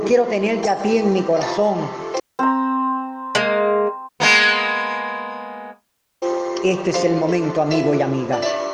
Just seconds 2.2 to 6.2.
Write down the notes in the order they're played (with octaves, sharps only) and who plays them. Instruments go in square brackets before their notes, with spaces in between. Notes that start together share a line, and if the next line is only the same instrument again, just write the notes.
[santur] C4 A#5
[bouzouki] G#3 A#3
[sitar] G#3 A#3 B3